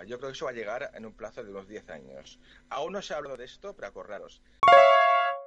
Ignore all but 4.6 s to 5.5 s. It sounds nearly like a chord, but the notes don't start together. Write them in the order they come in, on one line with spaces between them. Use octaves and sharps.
C#6 F5 C#5 E5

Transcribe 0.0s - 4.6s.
Yo creo que eso va a llegar en un plazo de unos 10 años. Aún no se ha hablado de esto, pero acordaros,